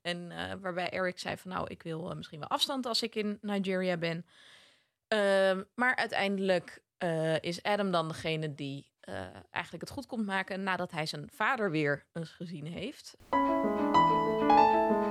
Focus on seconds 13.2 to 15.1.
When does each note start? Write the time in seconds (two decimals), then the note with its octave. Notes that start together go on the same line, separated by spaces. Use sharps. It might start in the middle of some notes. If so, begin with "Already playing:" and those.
13.33 C#4 B5
13.48 E4
13.64 G#3
13.79 D4
13.94 E3 B5
14.10 A3
14.27 A3
14.42 D4
14.50 G#5
14.57 A3 A5
14.73 E4
14.90 G#3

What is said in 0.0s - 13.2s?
En eh, waarbij Eric zei van... Nou, ik wil eh, misschien wel afstand als ik in Nigeria ben. Ehm, maar uiteindelijk is Adam dan degene die eh, eigenlijk het goed komt maken... nadat hij zijn vader weer eens gezien heeft.